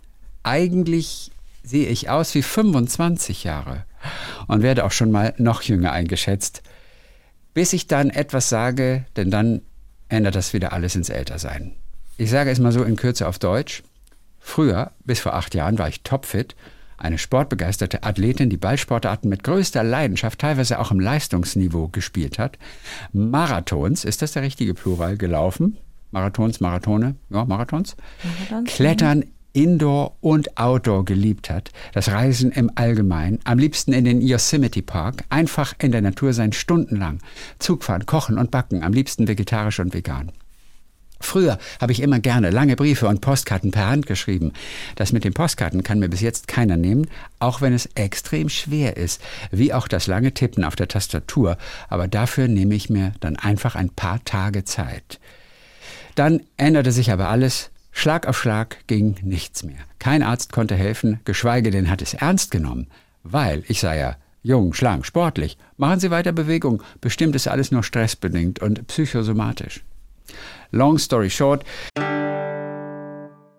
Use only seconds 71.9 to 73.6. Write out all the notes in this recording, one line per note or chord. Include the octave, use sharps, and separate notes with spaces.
D3 G3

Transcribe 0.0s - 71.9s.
Eigentlich sehe ich aus wie 25 Jahre und werde auch schon mal noch jünger eingeschätzt, bis ich dann etwas sage, denn dann ändert das wieder alles ins Ältersein. Ich sage es mal so in Kürze auf Deutsch. Früher, bis vor acht Jahren, war ich topfit, eine sportbegeisterte Athletin, die Ballsportarten mit größter Leidenschaft, teilweise auch im Leistungsniveau gespielt hat. Marathons, ist das der richtige Plural, gelaufen? Marathons, Marathone, ja, Marathons, Marathons, Klettern Indoor und Outdoor geliebt hat, das Reisen im Allgemeinen, am liebsten in den Yosemite Park, einfach in der Natur sein, stundenlang, Zugfahren, kochen und backen, am liebsten vegetarisch und vegan. Früher habe ich immer gerne lange Briefe und Postkarten per Hand geschrieben. Das mit den Postkarten kann mir bis jetzt keiner nehmen, auch wenn es extrem schwer ist, wie auch das lange Tippen auf der Tastatur, aber dafür nehme ich mir dann einfach ein paar Tage Zeit. Dann änderte sich aber alles, Schlag auf Schlag ging nichts mehr. Kein Arzt konnte helfen, geschweige denn hat es ernst genommen, weil ich sei ja jung, schlank, sportlich. Machen Sie weiter Bewegung, bestimmt ist alles nur stressbedingt und psychosomatisch. Long story short,